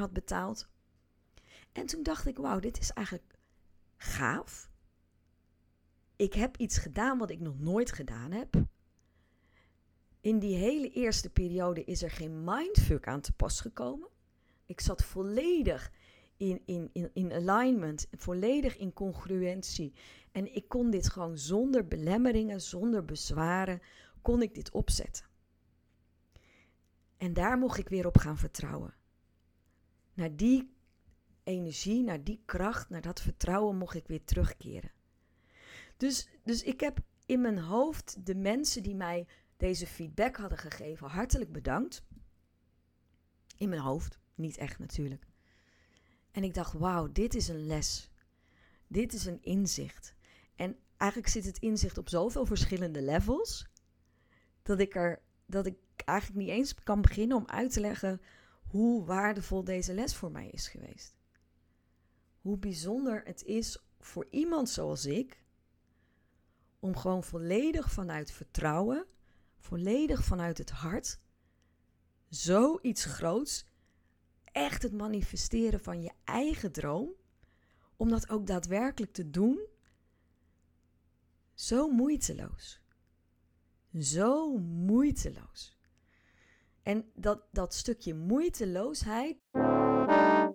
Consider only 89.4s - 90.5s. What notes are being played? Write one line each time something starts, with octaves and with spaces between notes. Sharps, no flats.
D2 A2 C4
G3 A3 D4 D#4